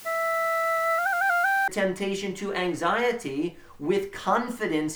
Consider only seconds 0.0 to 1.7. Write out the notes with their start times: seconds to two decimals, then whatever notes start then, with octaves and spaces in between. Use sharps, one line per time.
0.06 E5
0.99 F5
1.06 G5
1.13 F5
1.21 G5
1.30 F5
1.45 G5